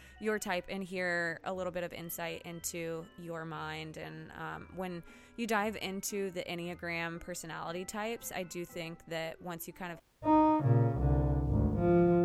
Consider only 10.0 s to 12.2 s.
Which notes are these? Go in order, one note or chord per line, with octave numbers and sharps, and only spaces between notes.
D#4
A#2 C#3
C2 D3
G#1 D2
F3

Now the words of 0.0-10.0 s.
your type and hear a little bit of insight into your mind. And um, when you dive into the enneagram personality types I do think that once you kind of